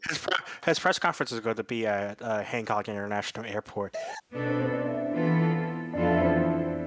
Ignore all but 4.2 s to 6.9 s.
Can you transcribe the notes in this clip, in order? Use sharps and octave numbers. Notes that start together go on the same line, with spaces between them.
B2 B3 D4 A4
C4
C4
D4
E4
E3 B3 F4 A4
F2 E3 B3 D4 F4 A4
E4
C4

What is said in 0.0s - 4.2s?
His, his press conference is going to be at uh, Hancock International Airport,